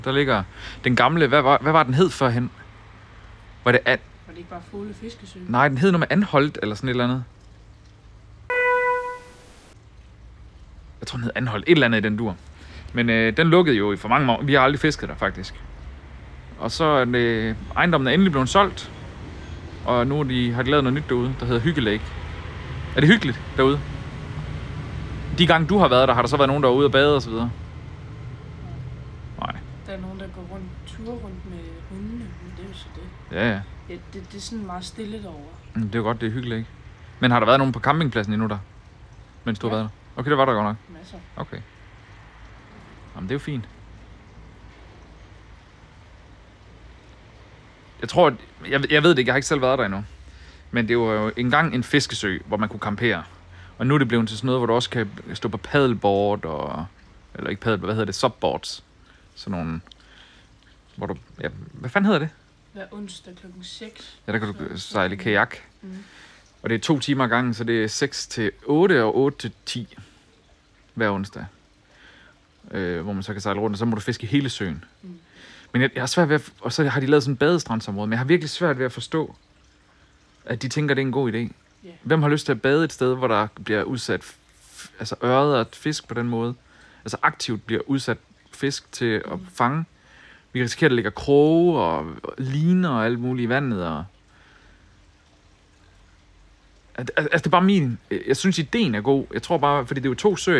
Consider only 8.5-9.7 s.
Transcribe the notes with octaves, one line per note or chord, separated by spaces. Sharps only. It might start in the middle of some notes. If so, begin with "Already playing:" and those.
Already playing: B4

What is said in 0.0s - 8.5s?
Der ligger den gamle... Hvad var, hvad var den hed førhen? Var det... An, Var det ikke bare fugle fiskesø? nej, den hed noget med Anholdt eller sådan et eller andet.